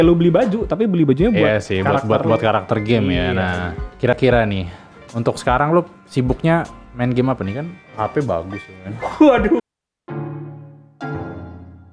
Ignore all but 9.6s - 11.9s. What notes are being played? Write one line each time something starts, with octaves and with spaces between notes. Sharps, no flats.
A2 D3 C#4 F4
D3 C4 C#4 E4 F5
F2 G#2 B2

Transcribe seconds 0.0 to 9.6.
lu beli baju tapi beli bajunya buat iya sih buat karakter buat buat karakter game ya. Iya. Nah, kira-kira nih untuk sekarang lu sibuknya main game apa nih kan? HP bagus kan. waduh